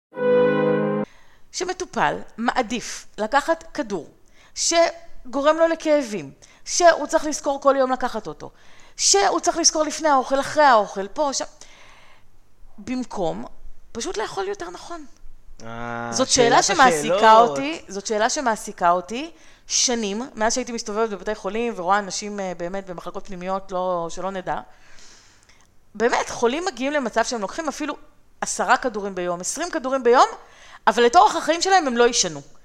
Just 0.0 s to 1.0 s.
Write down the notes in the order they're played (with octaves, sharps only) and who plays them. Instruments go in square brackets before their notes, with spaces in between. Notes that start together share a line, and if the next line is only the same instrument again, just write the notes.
[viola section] D#3 G#3 C4 B4